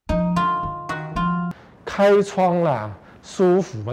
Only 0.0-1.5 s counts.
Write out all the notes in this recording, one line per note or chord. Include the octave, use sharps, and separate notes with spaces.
F3 D#4
D3 F4
D3
D#3 F#4
F3 F4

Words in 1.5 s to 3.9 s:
开窗啦。舒服嘛？